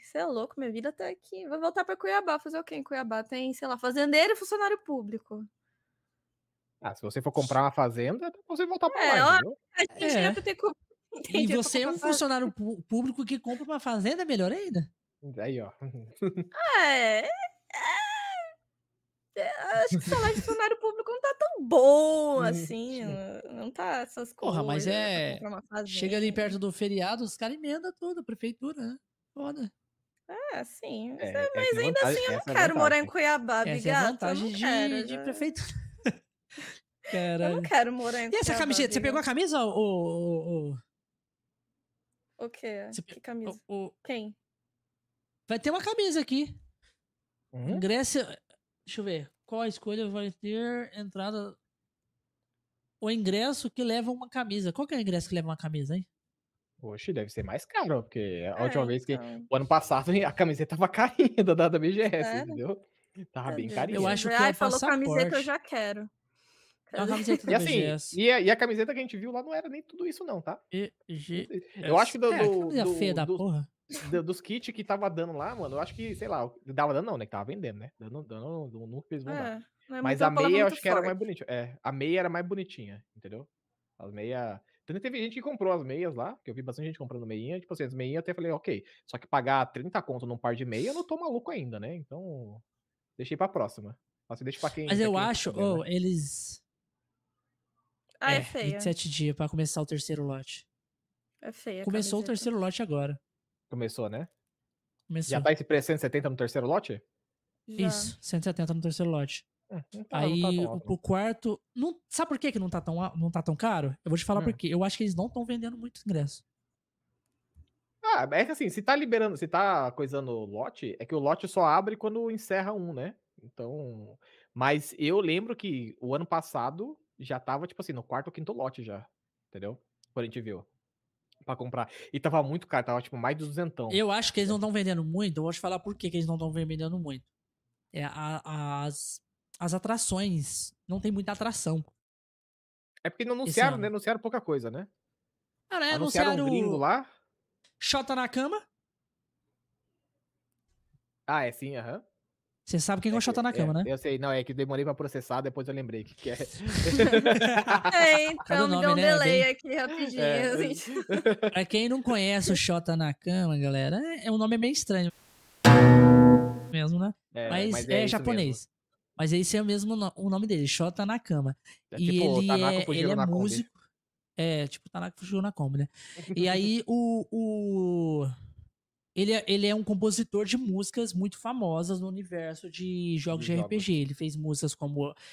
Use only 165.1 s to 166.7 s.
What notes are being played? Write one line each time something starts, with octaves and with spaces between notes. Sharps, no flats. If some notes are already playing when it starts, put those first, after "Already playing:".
D#2 B2